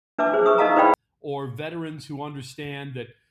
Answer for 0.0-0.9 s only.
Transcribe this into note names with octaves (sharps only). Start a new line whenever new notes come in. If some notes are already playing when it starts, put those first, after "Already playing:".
D4 B4 E5 A5 D6
G#4 C5
B4 C#6 D#6
D#4 A#4 D#5 F5 A5 A#5
E4 B4 C5 D5 G5 B5